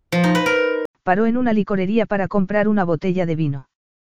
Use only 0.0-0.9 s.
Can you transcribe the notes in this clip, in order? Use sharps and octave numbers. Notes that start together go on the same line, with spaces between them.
F3
D#4
B4
A#4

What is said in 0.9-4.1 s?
paró en una licorería para comprar una botella de vino.